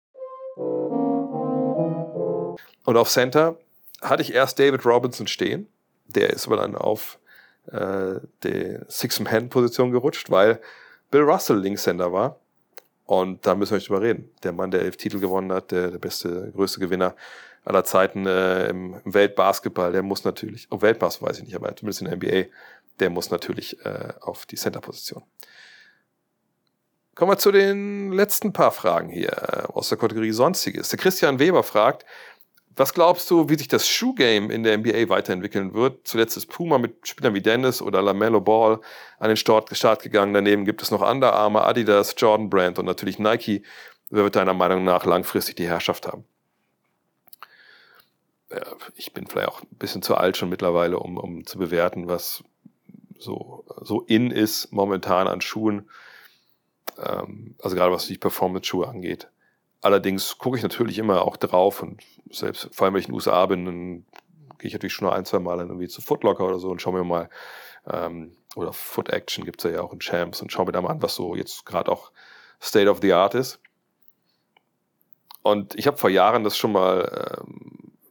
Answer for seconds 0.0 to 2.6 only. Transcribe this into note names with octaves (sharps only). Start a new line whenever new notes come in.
C5
C#3 F#3 D#4 A4 B4
E3 A#3 B3 C#4
D3 D#3 A#3 C4
D#3 E3 D#5
C#3 E3 F3 G#4 A4 C5